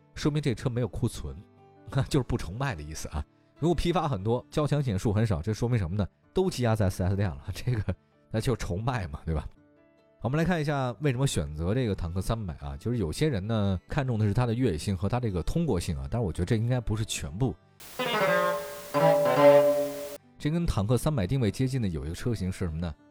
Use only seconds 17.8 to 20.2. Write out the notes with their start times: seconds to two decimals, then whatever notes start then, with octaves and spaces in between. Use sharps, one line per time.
17.99 B3
18.06 A#3
18.13 G#3
18.20 F#3
18.27 F3
18.94 C#3
19.00 D#3
19.25 B2
19.36 C#3